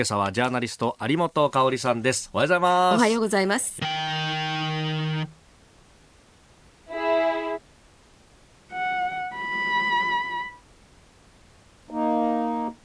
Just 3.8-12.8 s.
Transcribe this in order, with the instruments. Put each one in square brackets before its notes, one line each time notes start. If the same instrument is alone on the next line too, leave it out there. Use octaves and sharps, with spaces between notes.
[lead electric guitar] D#3 G5
[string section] E4 G#4
[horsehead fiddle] F#5
B5
[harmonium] A#3 D#4